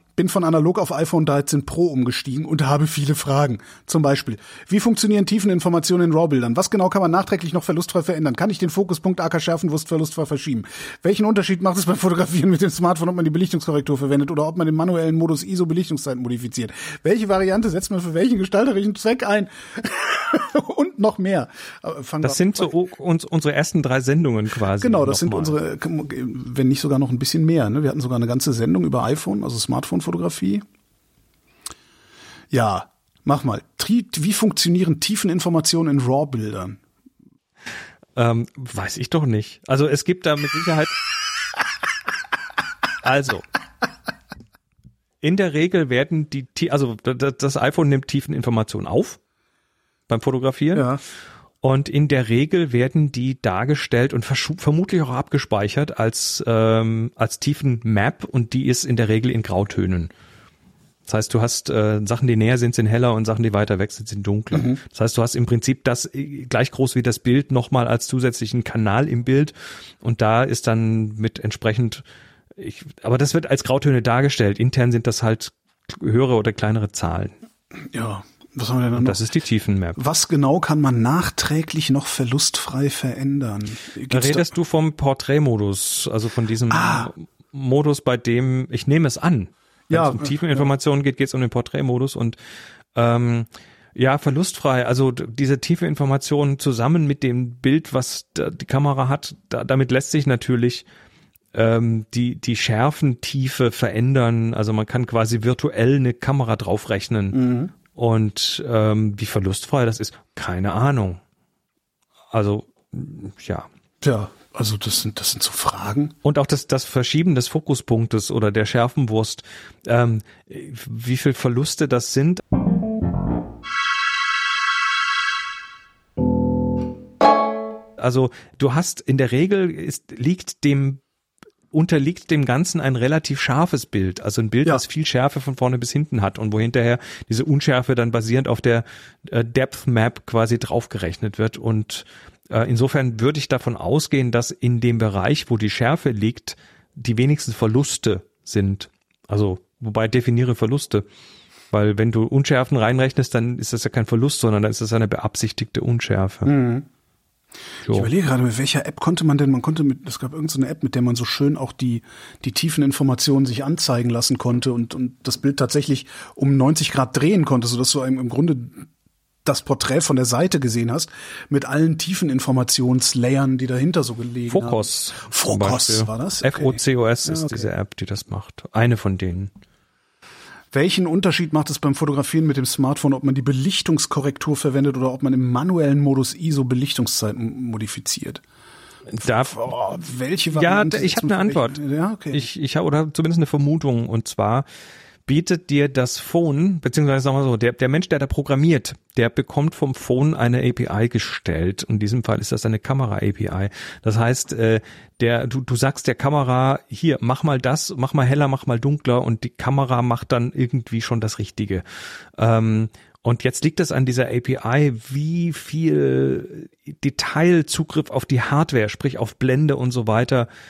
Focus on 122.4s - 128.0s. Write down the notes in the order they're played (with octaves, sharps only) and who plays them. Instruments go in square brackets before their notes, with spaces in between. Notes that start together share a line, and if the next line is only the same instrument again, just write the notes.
[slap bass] A#1 G3 C4
F3 G3 A#3
A3
F2 A#2 C#3
F1
A#1 D#2 G#2
[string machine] C#6 E6 F6 G6 G#6 B6
[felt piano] E1
[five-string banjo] A3 C#5 G#5